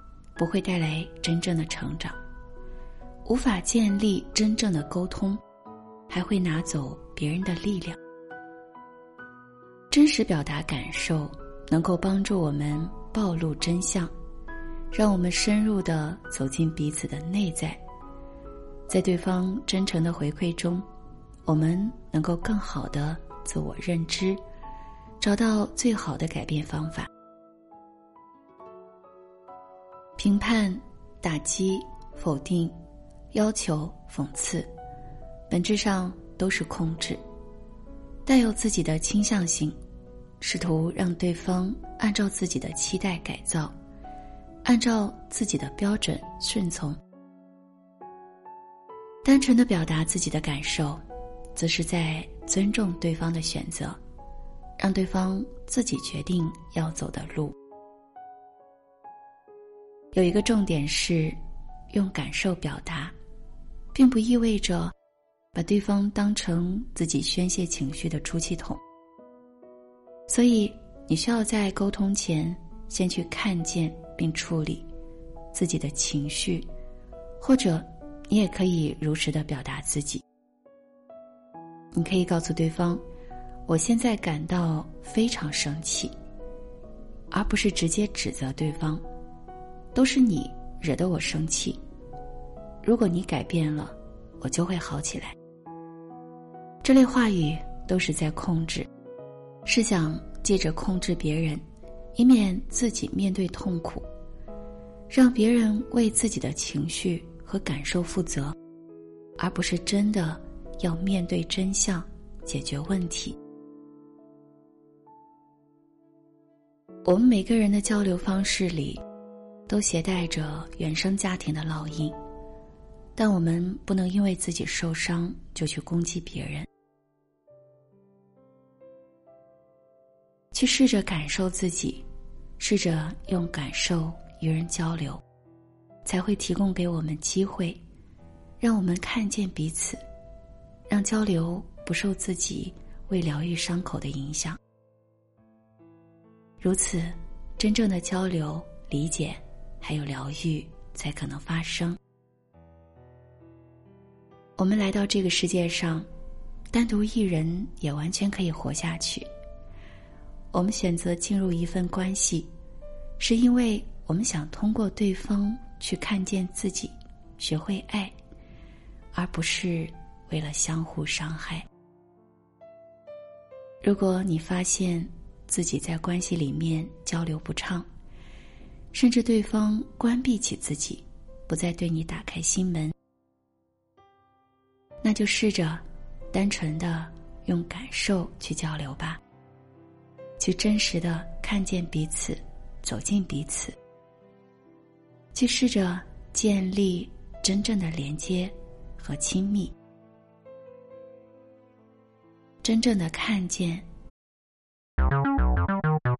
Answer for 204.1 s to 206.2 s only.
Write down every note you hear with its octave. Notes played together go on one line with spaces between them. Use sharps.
C2
C#3
C#4
B1
F2
G3
D#3
B2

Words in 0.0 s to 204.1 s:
不会带来真正的成长，无法建立真正的沟通，还会拿走别人的力量。真实表达感受，能够帮助我们暴露真相，让我们深入的走进彼此的内在，在对方真诚的回馈中，我们能够更好的自我认知，找到最好的改变方法。评判、打击、否定、要求、讽刺，本质上都是控制，带有自己的倾向性。试图让对方按照自己的期待改造，按照自己的标准顺从。单纯的表达自己的感受，则是在尊重对方的选择，让对方自己决定要走的路。有一个重点是，用感受表达，并不意味着把对方当成自己宣泄情绪的出气筒。所以，你需要在沟通前先去看见并处理自己的情绪，或者你也可以如实的表达自己。你可以告诉对方：“我现在感到非常生气。”而不是直接指责对方，都是你惹得我生气。如果你改变了，我就会好起来。这类话语都是在控制。是想借着控制别人，以免自己面对痛苦，让别人为自己的情绪和感受负责，而不是真的要面对真相，解决问题。我们每个人的交流方式里，都携带着原生家庭的烙印，但我们不能因为自己受伤就去攻击别人。去试着感受自己，试着用感受与人交流，才会提供给我们机会，让我们看见彼此，让交流不受自己未疗愈伤口的影响。如此，真正的交流、理解还有疗愈才可能发生。我们来到这个世界上，单独一人也完全可以活下去。我们选择进入一份关系，是因为我们想通过对方去看见自己，学会爱，而不是为了相互伤害。如果你发现自己在关系里面交流不畅，甚至对方关闭起自己，不再对你打开心门，那就试着单纯的用感受去交流吧，去真实的看见彼此，走进彼此，去试着建立真正的连接和亲密，真正的看见、